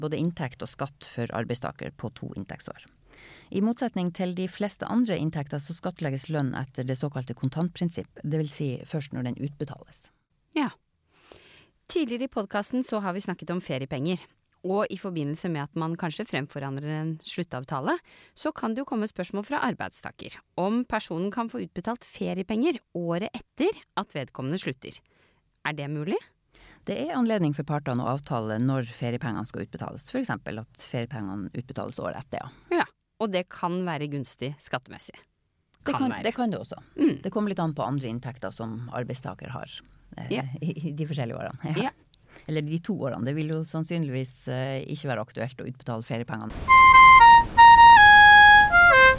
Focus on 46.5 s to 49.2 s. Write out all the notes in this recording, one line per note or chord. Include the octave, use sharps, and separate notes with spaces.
C6
C6
A#5
A#5
A#5
G#5
F5
C5